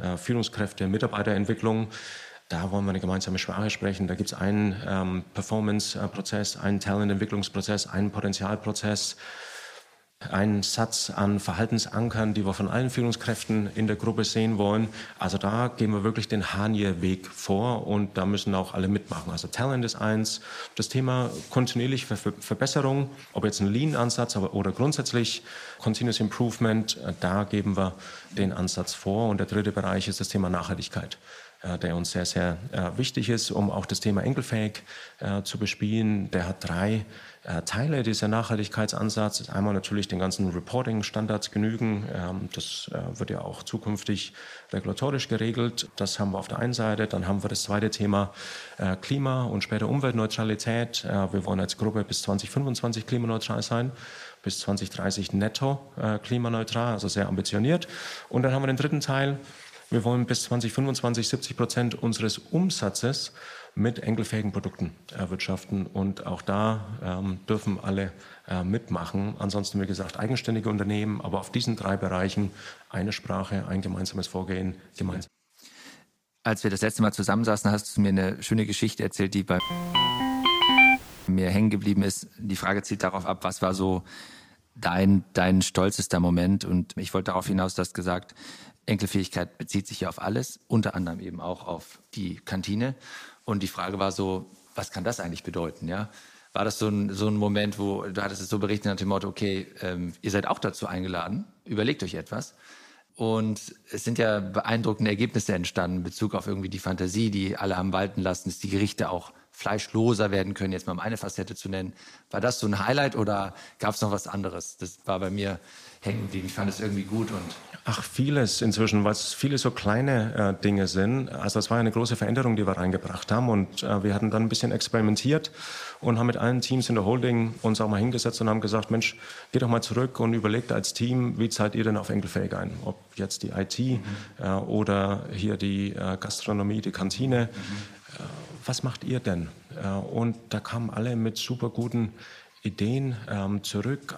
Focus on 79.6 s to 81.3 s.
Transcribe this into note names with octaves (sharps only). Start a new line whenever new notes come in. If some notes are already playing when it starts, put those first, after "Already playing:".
Already playing: C6
F3
B2 B5
C4
F4 C6
B5
C4
G5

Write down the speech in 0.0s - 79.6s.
Führungskräfte, Mitarbeiterentwicklung, da wollen wir eine gemeinsame Sprache sprechen. Da gibt es einen ähm, Performance-Prozess, einen Talent-Entwicklungsprozess, einen Potenzialprozess, einen Satz an Verhaltensankern, die wir von allen Führungskräften in der Gruppe sehen wollen. Also da gehen wir wirklich den Hanier-Weg vor und da müssen auch alle mitmachen. Also Talent ist eins, das Thema kontinuierliche Ver Verbesserung, ob jetzt ein Lean-Ansatz oder grundsätzlich Continuous Improvement, äh, da geben wir den Ansatz vor. Und der dritte Bereich ist das Thema Nachhaltigkeit. Äh, der uns sehr, sehr äh, wichtig ist, um auch das Thema enkelfähig äh, zu bespielen. Der hat drei Teile, dieser Nachhaltigkeitsansatz. Einmal natürlich den ganzen Reporting-Standards genügen. Ähm, das wird ja auch zukünftig regulatorisch geregelt. Das haben wir auf der einen Seite. Dann haben wir das zweite Thema Klima und später Umweltneutralität. Wir wollen als Gruppe bis 2025 klimaneutral sein bis 2030 netto klimaneutral, also sehr ambitioniert. Und dann haben wir den dritten Teil, wir wollen bis 2025 70 Prozent unseres Umsatzes mit enkelfähigen Produkten erwirtschaften. Und auch da ähm, dürfen alle äh, mitmachen. Ansonsten, wie gesagt, eigenständige Unternehmen, aber auf diesen drei Bereichen eine Sprache, ein gemeinsames Vorgehen, gemeinsam. Als wir das letzte Mal zusammensaßen, hast du mir eine schöne Geschichte erzählt, die bei